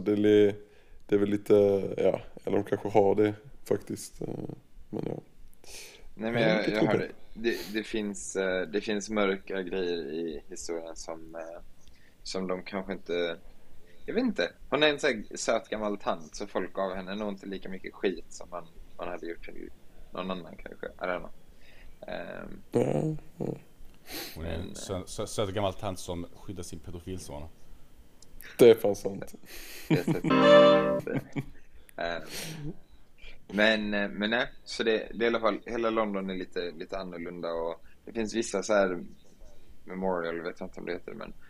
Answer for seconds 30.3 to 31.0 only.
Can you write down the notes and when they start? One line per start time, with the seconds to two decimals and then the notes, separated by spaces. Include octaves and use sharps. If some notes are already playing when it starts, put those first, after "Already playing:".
Already playing: D#3 G3 C4
30.42 D5